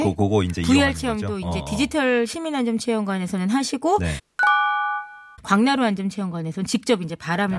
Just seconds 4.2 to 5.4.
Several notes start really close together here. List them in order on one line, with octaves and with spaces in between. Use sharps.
F#6 G#5 D6